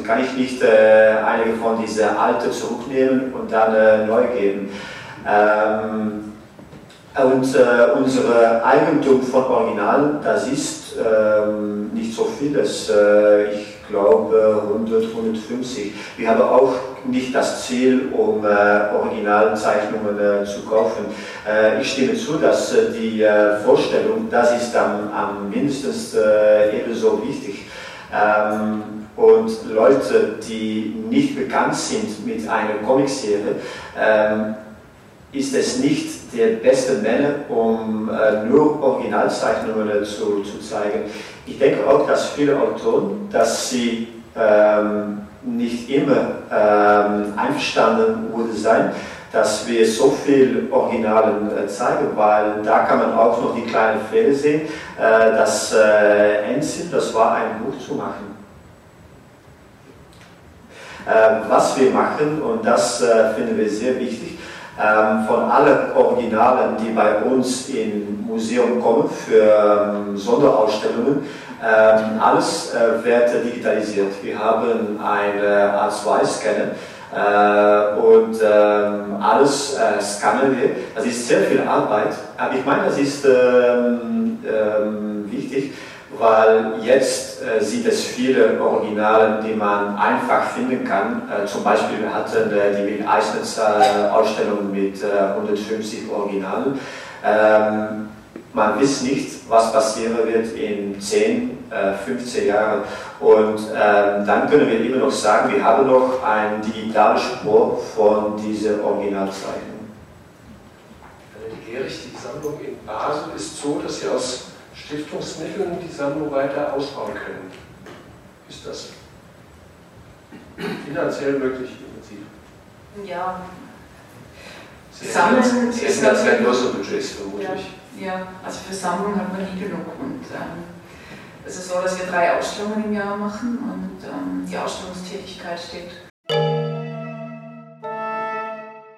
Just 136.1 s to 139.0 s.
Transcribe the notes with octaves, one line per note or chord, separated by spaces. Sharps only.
D#3 A#3 G#4 A#4 D5 E5 G#5
A3 A4 D#5 E5